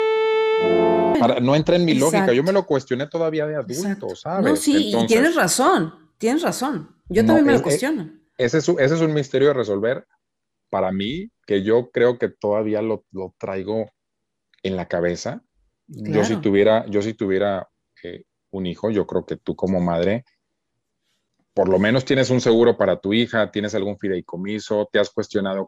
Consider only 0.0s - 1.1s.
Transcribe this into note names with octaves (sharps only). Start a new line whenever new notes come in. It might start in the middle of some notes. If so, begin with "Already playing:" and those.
Already playing: A4
F#2 F3 A3 F4 G#4